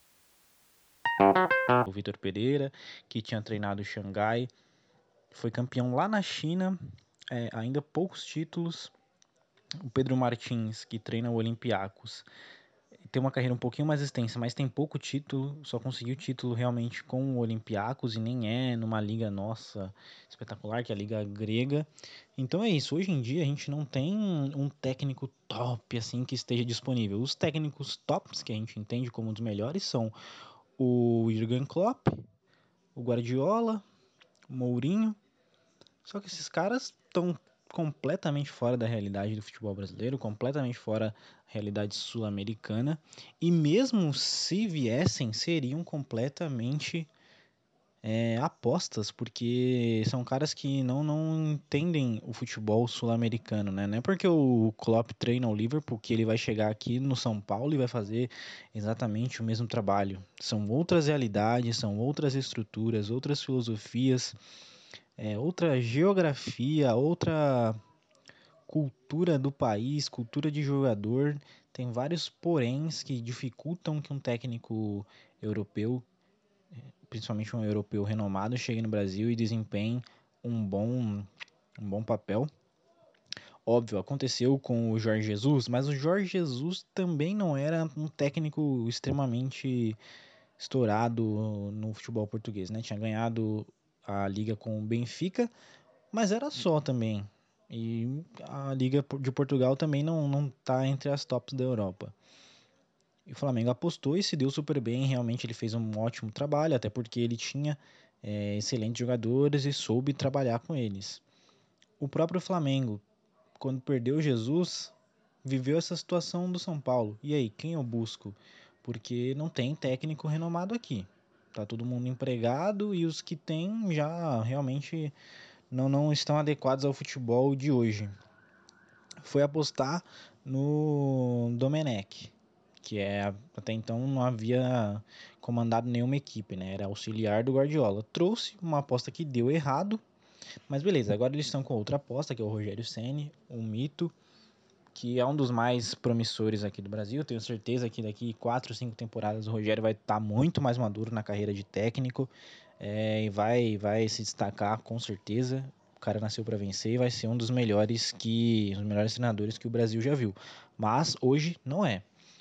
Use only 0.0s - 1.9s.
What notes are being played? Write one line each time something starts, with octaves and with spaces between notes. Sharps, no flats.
A#5
G2
F#3
C5
B2